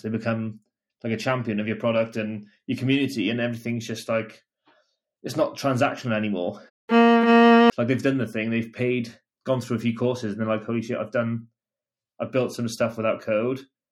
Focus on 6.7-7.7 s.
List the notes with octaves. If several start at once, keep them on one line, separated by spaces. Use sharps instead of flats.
A#3
A#3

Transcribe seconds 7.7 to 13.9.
Like they've done the thing, they've paid, gone through a few courses, and they're like, "Holy shit, I've done, I've built some stuff without code